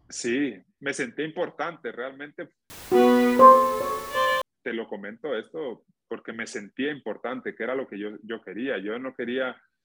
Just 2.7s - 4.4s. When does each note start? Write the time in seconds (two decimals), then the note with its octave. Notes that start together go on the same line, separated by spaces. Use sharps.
2.92 B3 F#4 B4
3.39 A4 C5
3.81 C#5
4.11 C5 D5